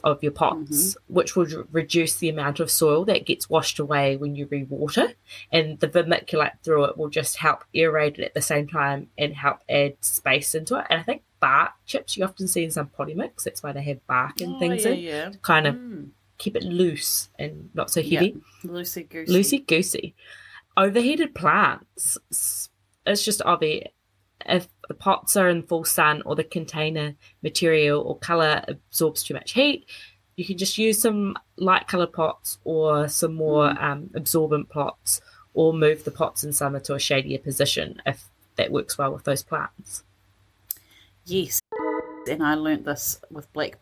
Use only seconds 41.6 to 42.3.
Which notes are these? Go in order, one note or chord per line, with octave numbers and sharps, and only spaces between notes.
D#4 A4 B4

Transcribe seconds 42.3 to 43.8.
and I learnt this with black